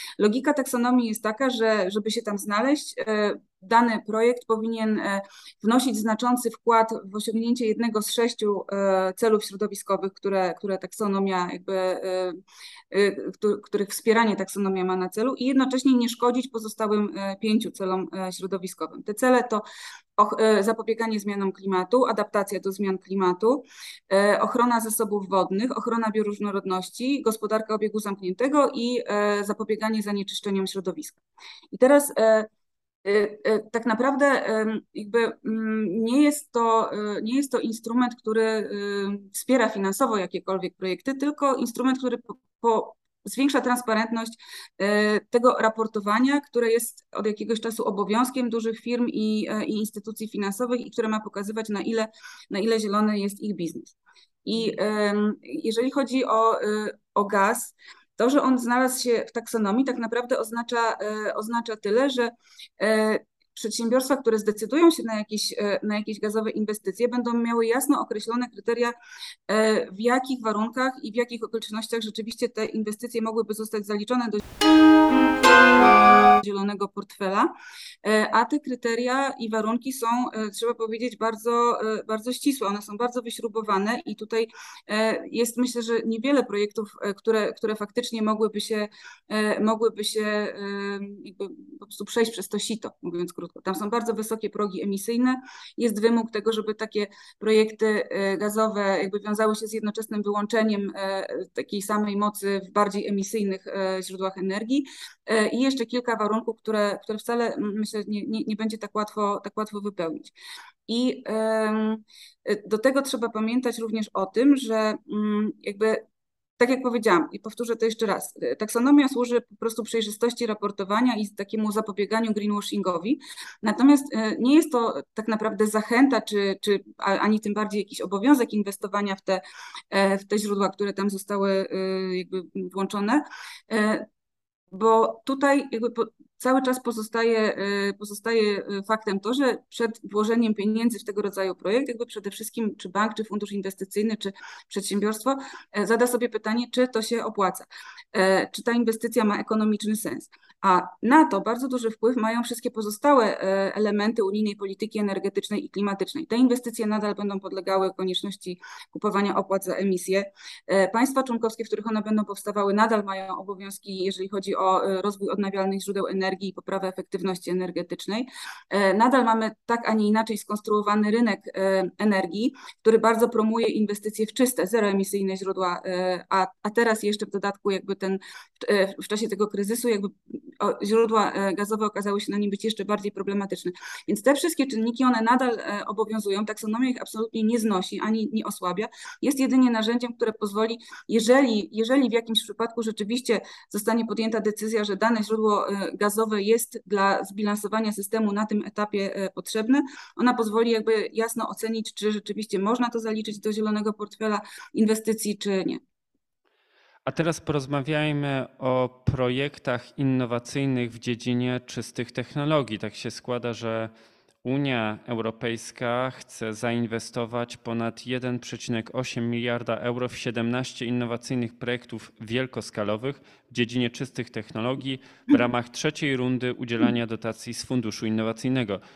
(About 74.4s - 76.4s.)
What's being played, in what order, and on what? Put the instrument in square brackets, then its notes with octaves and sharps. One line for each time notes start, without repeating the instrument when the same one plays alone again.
[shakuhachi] D#4 [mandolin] G#4
[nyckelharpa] C4
[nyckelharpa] B3 B4 [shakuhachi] F4 [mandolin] C5 A5 C6
[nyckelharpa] G#3 D6 [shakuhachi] F#5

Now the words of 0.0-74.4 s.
Logika taksonomii jest taka, że żeby się tam znaleźć, e, dany projekt powinien e, wnosić znaczący wkład w osiągnięcie jednego z sześciu celów środowiskowych, które, które taksonomia jakby, których wspieranie taksonomia ma na celu i jednocześnie nie szkodzić pozostałym pięciu celom środowiskowym. Te cele to zapobieganie zmianom klimatu, adaptacja do zmian klimatu, e, ochrona zasobów wodnych, ochrona bioróżnorodności, gospodarka obiegu zamkniętego i e, zapobieganie zanieczyszczeniom środowiska. I teraz tak naprawdę jakby mm, nie jest to, nie jest to instrument, który wspiera finansowo jakiekolwiek projekty, tylko instrument, który po, po zwiększa transparentność e, tego raportowania, które jest od jakiegoś czasu obowiązkiem dużych firm i, e, i instytucji finansowych i które ma pokazywać, na ile, na ile zielony jest ich biznes. I jeżeli chodzi o, e, o gaz, to, że on znalazł się w taksonomii, tak naprawdę oznacza, oznacza tyle, że przedsiębiorstwa, które zdecydują się na jakieś, e, na jakieś gazowe inwestycje, będą miały jasno określone kryteria, e, w jakich warunkach i w jakich okolicznościach rzeczywiście te inwestycje mogłyby zostać zaliczone do